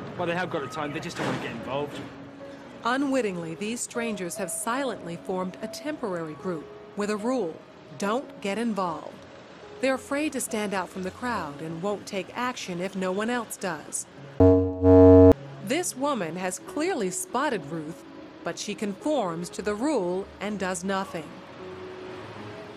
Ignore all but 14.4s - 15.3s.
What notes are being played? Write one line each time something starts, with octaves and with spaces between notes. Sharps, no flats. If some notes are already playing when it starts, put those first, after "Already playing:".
Already playing: F#2
F#2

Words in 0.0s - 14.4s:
Well, they have got the time. They just don't want to get involved. Unwittingly, these strangers have silently formed a temporary group with a rule don't get involved. They're afraid to stand out from the crowd and won't take action if no one else does.